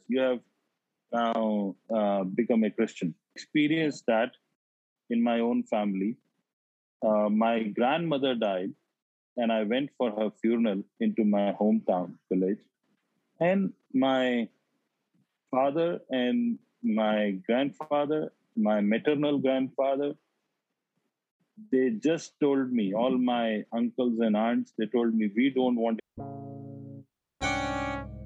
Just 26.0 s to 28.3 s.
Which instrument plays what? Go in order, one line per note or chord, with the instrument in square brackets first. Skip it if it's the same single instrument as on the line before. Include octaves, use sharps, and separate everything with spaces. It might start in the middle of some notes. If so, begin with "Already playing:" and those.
[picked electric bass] A2 C#3
[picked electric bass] C2 G#2 [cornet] C#4 [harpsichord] D4 F#5 G5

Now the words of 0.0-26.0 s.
You have now uh, become a Christian. Experienced that in my own family. Uh, my grandmother died, and I went for her funeral into my hometown village. And my father and my grandfather, my maternal grandfather, they just told me, all my uncles and aunts, they told me, we don't want